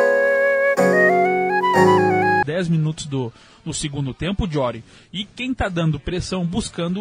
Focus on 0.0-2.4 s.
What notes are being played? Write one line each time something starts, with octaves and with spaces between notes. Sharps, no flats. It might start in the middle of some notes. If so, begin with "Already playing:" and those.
Already playing: G#3 B3 F4 B4 C#5
C#3 F#3 B3 F#4 C#5
D#5
F5
F#5
G#5
B5
G#2 D#3 F#3 C#4 A#5
B5
G#5
F#5
G#5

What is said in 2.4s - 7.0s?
10 minutos do, do segundo tempo, Jory. E quem está dando pressão, buscando